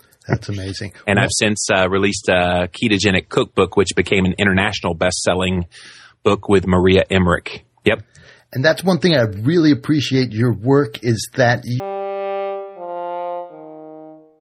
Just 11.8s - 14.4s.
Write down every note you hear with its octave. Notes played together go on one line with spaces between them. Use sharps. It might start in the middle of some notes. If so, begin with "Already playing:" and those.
Already playing: G3
F3
D#3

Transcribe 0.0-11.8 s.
That's amazing. and well, I've since uh, released a ketogenic cookbook, which became an international best-selling book with Maria Emmerich. Yep. And that's one thing I really appreciate your work is that